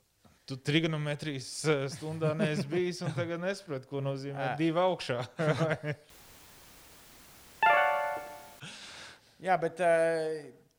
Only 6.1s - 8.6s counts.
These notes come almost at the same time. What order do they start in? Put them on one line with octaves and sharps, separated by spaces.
A5 F5 D5 C#5 F#5